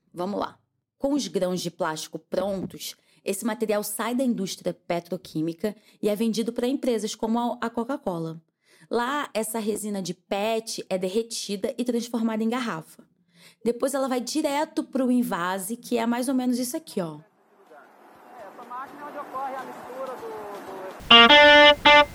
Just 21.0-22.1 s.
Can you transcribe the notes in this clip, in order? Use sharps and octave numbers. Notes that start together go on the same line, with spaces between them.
A#3
D4
D4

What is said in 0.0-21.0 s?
Vamos lá. Com os grãos de plástico prontos, esse material sai da indústria petroquímica e é vendido para empresas como a Coca-Cola. Lá, essa resina de PET é derretida e transformada em garrafa. Depois ela vai direto para o invase, que é mais ou menos isso aqui, ó. Essa máquina é onde ocorre a mistura do,